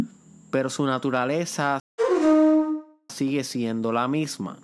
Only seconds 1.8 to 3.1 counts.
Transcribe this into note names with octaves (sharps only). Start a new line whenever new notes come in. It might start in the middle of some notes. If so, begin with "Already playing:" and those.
A#4
C5
F#4
F4
D#4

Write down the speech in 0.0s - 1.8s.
pero su naturaleza